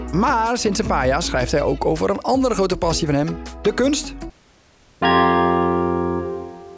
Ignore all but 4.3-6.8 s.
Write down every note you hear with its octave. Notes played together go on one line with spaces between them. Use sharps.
F2 F4 G4 A#5 G#6